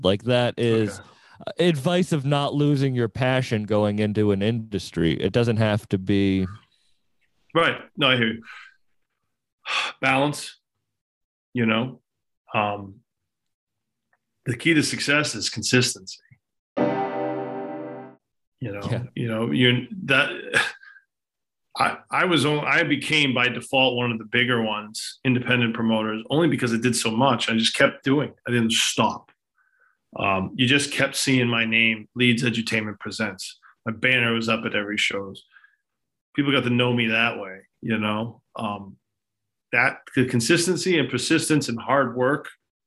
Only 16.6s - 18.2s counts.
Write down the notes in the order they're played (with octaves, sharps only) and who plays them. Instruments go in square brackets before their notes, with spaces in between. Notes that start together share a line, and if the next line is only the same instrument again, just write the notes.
[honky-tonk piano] C3 D#3 G3 B3 D4